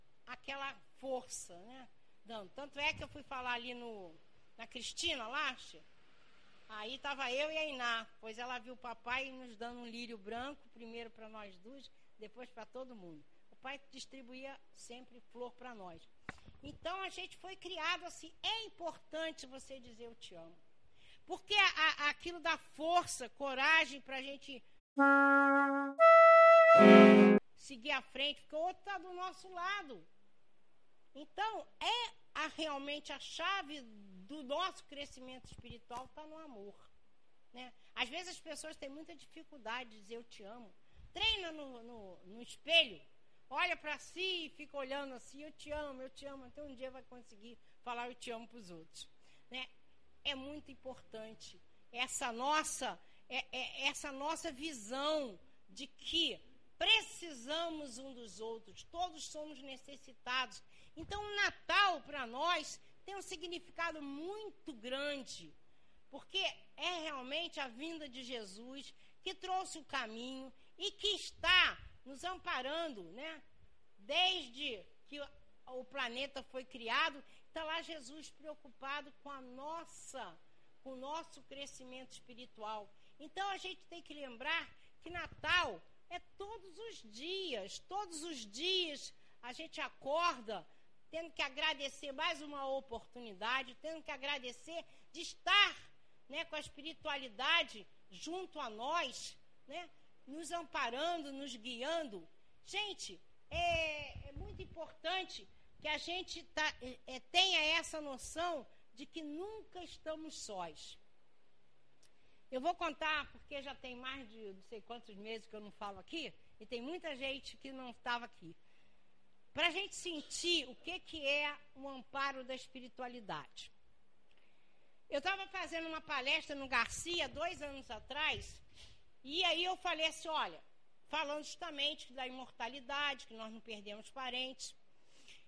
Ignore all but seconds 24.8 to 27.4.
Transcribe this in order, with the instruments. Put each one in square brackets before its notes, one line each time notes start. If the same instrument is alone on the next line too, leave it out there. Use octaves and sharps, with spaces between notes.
[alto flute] C#4
E5
[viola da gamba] F#3 G#3 C4